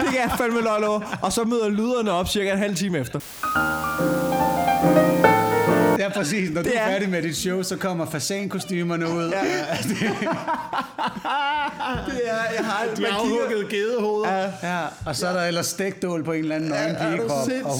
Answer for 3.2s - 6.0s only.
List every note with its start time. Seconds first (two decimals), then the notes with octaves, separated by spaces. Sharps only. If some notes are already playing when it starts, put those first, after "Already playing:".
3.43 D#6
3.55 D#2 F6
3.83 D6
3.98 D3 F3 C4 D#4
4.32 G5
4.39 D#2 A5
4.57 F5
4.68 G5
4.82 D3 F3 C4 D#4
4.96 D#5
5.24 A2 A4
5.52 A#4
5.67 F3 A3 D4
5.81 A#4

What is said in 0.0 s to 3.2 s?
det kan jeg fandme lov. Og så møder lyderne op cirka en halv time efter.